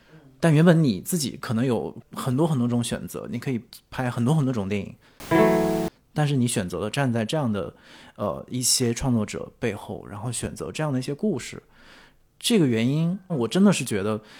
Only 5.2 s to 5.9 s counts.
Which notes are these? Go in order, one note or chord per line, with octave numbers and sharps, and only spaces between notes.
E3 F#3 A3